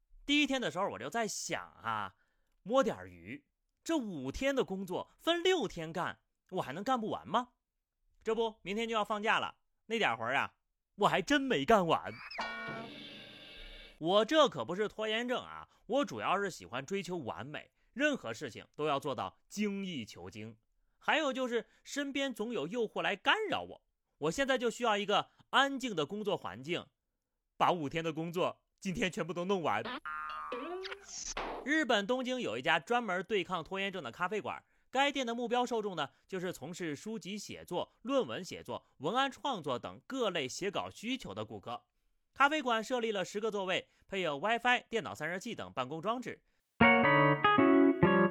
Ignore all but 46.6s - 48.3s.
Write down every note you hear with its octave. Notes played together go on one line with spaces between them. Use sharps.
A#3 A#4 C#5 F#5
D3 D#4 C#5 B5
G#4
C#4 E4 F#4
F3 G3 C#5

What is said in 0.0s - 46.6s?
第一天的时候，我就在想啊，摸点鱼，这五天的工作分六天干，我还能干不完吗？这不，明天就要放假了，那点活啊，我还真没干完。我这可不是拖延症啊，我主要是喜欢追求完美，任何事情都要做到精益求精。还有就是身边总有诱惑来干扰我，我现在就需要一个安静的工作环境，把五天的工作今天全部都弄完。日本东京有一家专门对抗拖延症的咖啡馆，该店的目标受众呢，就是从事书籍写作、论文写作、文案创作等各类写稿需求的顾客。咖啡馆设立了十个座位，配有 WiFi、电脑散热器等办公装置。